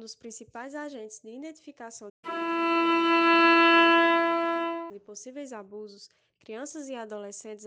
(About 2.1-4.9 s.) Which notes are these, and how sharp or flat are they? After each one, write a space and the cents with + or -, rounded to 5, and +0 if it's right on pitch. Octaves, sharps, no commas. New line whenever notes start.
E4 +25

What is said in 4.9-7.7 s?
de possíveis abusos, crianças e adolescentes